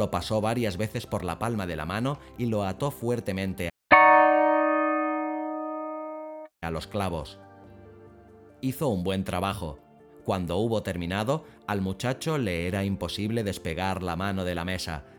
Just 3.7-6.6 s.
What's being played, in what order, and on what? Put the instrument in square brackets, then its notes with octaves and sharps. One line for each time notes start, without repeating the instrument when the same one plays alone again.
[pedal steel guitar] D#4 D5 F#5 A#5 C#6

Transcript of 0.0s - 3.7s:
lo pasó varias veces por la palma de la mano y lo ató fuertemente